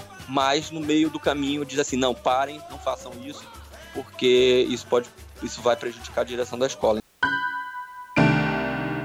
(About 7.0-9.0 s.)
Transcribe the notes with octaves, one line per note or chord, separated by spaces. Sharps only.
B5 F#6 G6
C2 D#3 A3 D4 D7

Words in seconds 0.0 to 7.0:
mas no meio do caminho diz assim: não, parem, não façam isso, porque isso pode, isso vai prejudicar a direção da escola.